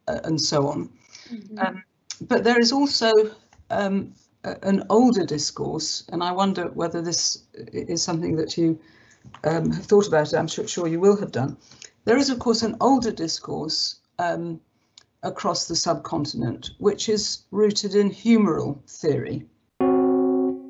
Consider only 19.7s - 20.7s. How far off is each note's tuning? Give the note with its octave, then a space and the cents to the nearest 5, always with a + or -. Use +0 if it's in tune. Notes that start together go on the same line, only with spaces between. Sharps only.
C4 +10 F#4 +0 C#5 -25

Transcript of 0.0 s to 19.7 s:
and so on. Mm -hmm. but there is also um, an older discourse, and I wonder whether this is something that you um, have thought about. I'm sure, sure, you will have done. There is, of course, an older discourse um, across the subcontinent, which is rooted in humoral theory.